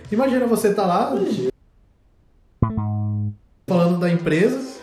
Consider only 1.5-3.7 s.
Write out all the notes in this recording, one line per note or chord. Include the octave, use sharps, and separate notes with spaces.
A2
A3
G#2